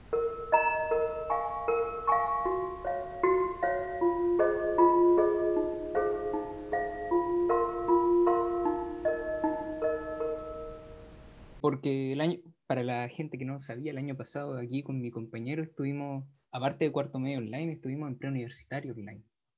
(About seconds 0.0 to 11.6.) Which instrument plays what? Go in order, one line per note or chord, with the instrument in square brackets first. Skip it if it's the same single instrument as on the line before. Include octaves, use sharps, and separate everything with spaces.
[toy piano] A#4
D#5 A#5
A#4
F5 G#5 C#6
A#4
F5 G#5 C#6
F#4
C#5 F5
F#4
C#5 F5
F4
G#4 C5 D#5
F4
G#4 C5 D#5
D#4
G#4 C5 F5
D#4
G#4 C5 F5
F4
A#4 F5 C6
F4
A#4 F5 C6
D#4
A#4 D#5
D#4
A#4 D#5
A#4